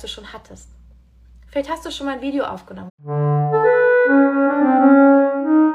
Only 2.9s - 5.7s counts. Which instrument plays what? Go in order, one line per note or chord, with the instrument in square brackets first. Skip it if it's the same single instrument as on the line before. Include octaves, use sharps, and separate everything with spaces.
[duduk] D3
A4
B4
C#4
C#4
D4
C4
C#4
D#4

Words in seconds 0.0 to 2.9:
du schon hattest. Vielleicht hast du schon mal ein Video aufgenommen